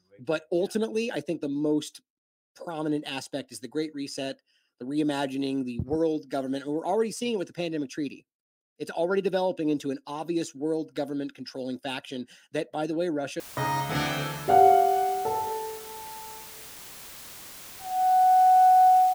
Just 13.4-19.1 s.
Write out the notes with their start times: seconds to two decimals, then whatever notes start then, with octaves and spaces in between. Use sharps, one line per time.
13.57 C#2 D#4 D#5
13.89 D2 E3 C4 D4 A4 F#5
14.18 A4
14.48 G4 F5 F#5
15.25 A4
17.81 F#5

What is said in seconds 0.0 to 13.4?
But ultimately, I think the most prominent aspect is the Great Reset, the reimagining, the world government. And we're already seeing it with the pandemic treaty. It's already developing into an obvious world government controlling faction that, by the way, Russia